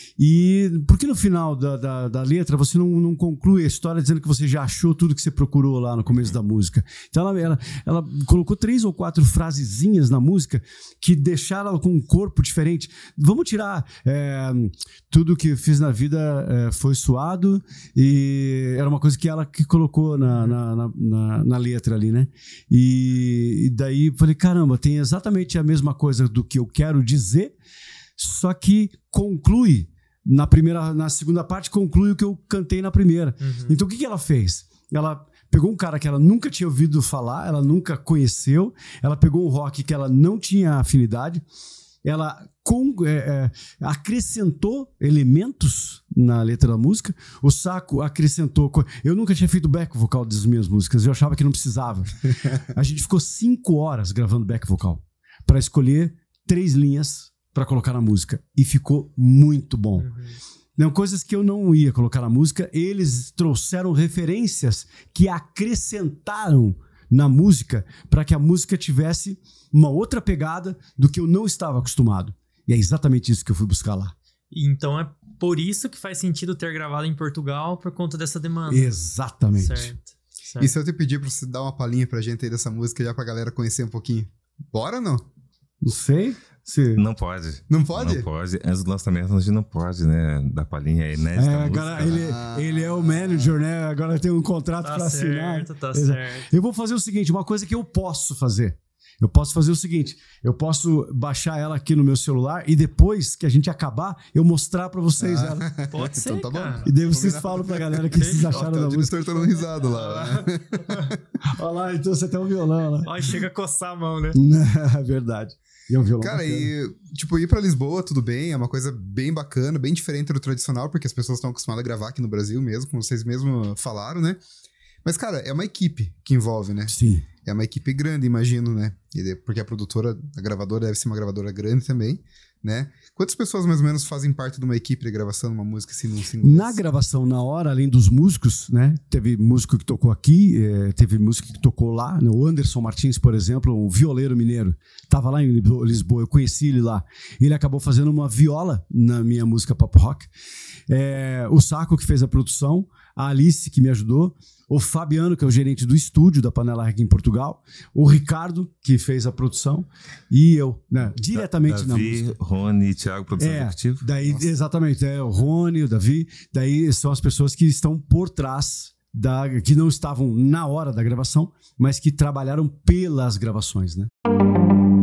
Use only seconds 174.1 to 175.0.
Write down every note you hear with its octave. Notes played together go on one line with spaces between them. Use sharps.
G2 A#3
G3
F3
G3